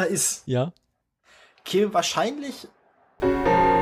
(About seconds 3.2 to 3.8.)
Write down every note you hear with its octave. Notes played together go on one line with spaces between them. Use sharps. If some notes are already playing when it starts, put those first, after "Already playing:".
C#3 F#4
F3 A#4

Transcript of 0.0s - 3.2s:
ist, Ja. käme wahrscheinlich